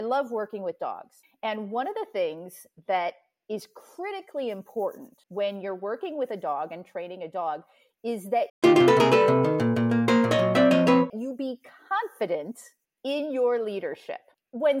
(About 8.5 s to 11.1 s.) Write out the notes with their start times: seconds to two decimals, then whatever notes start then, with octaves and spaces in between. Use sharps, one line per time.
8.64 D#3 F4 G4
8.76 C3 F4 G4
8.88 A4 B4
8.97 C3 G#4 A#4
9.12 G3 A4 B4
9.28 C3
9.44 D#3
9.60 A#2
9.76 A#2
9.91 A#3
10.08 A#3 A#4 C5
10.24 A#2
10.31 C#5 D#5
10.39 F#3
10.55 C4 D5 E5
10.71 F3 C#5 D#5
10.87 C4 B4 C#5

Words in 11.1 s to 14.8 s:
you be confident in your leadership when